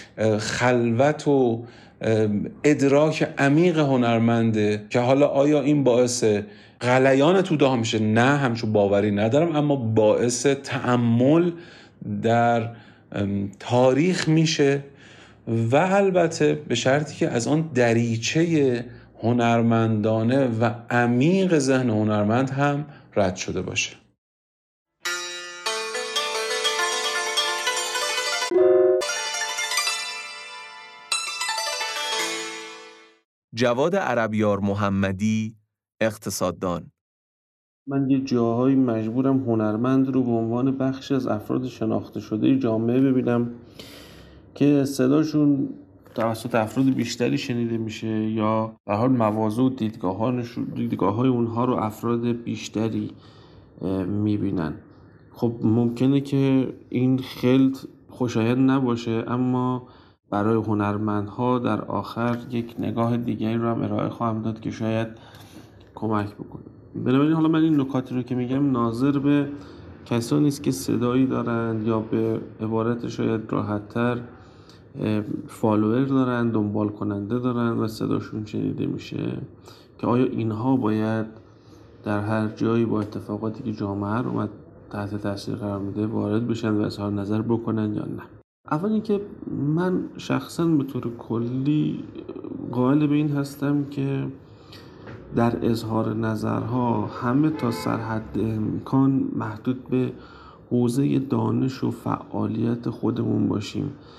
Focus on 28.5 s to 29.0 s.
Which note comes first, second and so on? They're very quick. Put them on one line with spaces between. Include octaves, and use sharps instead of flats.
F4 F#4 D#5 C5